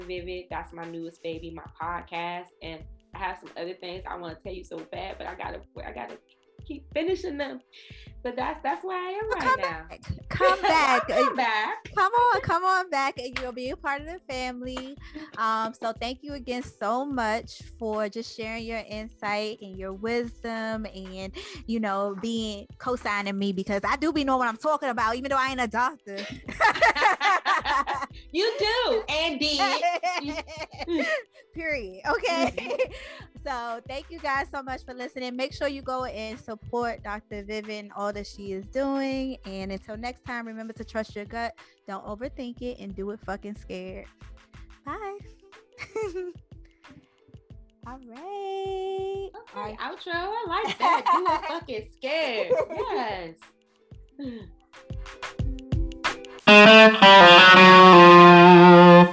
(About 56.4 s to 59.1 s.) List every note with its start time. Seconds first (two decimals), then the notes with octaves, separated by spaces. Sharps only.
56.48 G#3
56.66 A3
57.02 G3
57.20 F3
57.38 F#3
57.57 F#3
57.93 F3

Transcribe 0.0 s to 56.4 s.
Vivid. That's my newest baby, my podcast, and I have some other things I want to tell you so bad, but I gotta, I gotta keep finishing them. But that's that's where I am right come now. Back. Come back. come back. Come on, come on back, and you'll be a part of the family. Um, so thank you again so much for just sharing your insight and your wisdom, and you know being co-signing me because I do be know what I'm talking about, even though I ain't a doctor. you do, and did. Period. Okay. So thank you guys so much for listening. Make sure you go and support Dr. Vivid, all that she is doing. And until next time, remember to trust your gut. Don't overthink it and do it fucking scared. Bye. all right. Okay, outro. I like that. Do it fucking scared. Yes.